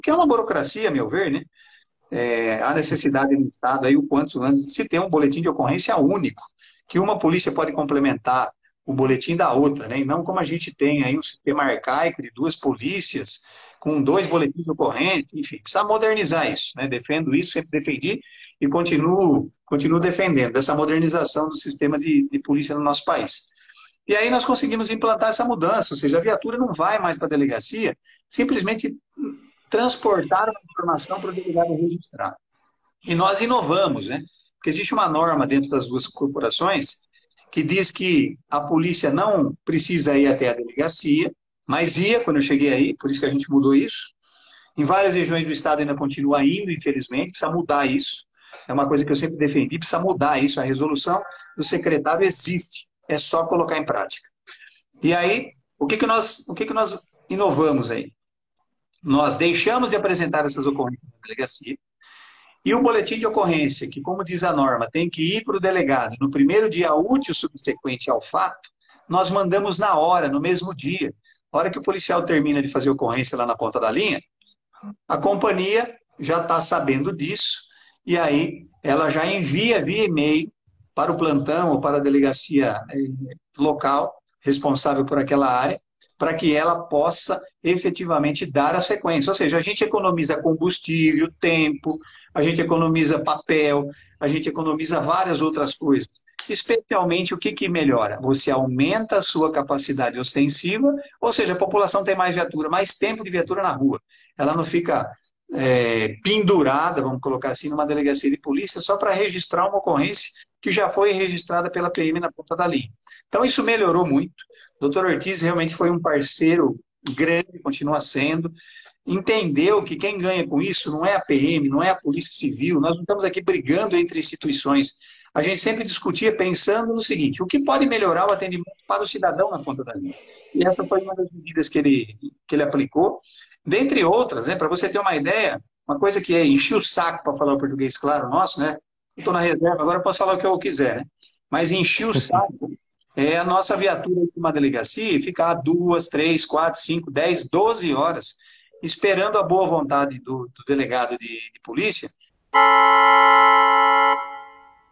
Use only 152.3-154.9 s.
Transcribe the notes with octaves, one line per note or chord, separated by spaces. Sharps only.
C#4 A4 B5 C6